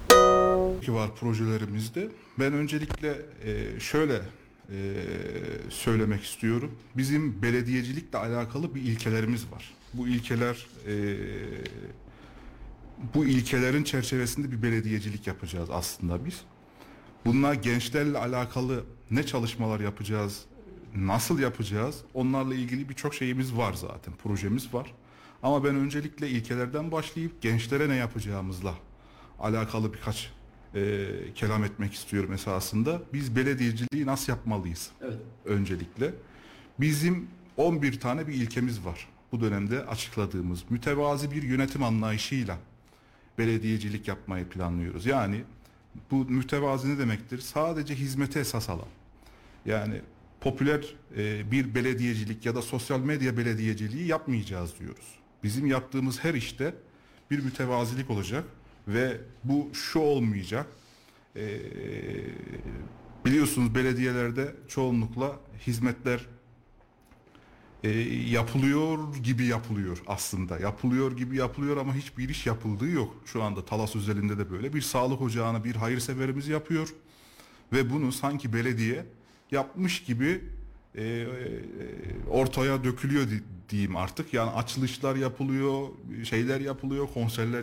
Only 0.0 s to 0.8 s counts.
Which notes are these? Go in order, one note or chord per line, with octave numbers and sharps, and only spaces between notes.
F#3 B4 D#5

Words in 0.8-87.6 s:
ki var projelerimizde. Ben öncelikle e, şöyle e, söylemek istiyorum. Bizim belediyecilikle alakalı bir ilkelerimiz var. Bu ilkeler e, bu ilkelerin çerçevesinde bir belediyecilik yapacağız aslında biz. Bunlar gençlerle alakalı ne çalışmalar yapacağız, nasıl yapacağız onlarla ilgili birçok şeyimiz var zaten, projemiz var. Ama ben öncelikle ilkelerden başlayıp gençlere ne yapacağımızla alakalı birkaç e, kelam etmek istiyorum esasında. Biz belediyeciliği nasıl yapmalıyız? Evet. Öncelikle. Bizim 11 tane bir ilkemiz var. Bu dönemde açıkladığımız mütevazi bir yönetim anlayışıyla belediyecilik yapmayı planlıyoruz. Yani bu mütevazi ne demektir? Sadece hizmete esas alan. Yani popüler e, bir belediyecilik ya da sosyal medya belediyeciliği yapmayacağız diyoruz. Bizim yaptığımız her işte bir mütevazilik olacak ve bu şu olmayacak. E, biliyorsunuz belediyelerde çoğunlukla hizmetler e, yapılıyor gibi yapılıyor aslında. Yapılıyor gibi yapılıyor ama hiçbir iş yapıldığı yok. Şu anda Talas özelinde de böyle. Bir sağlık ocağına bir hayırseverimiz yapıyor ve bunu sanki belediye yapmış gibi e, e, ortaya dökülüyor diyeyim artık. Yani açılışlar yapılıyor, şeyler yapılıyor, konserler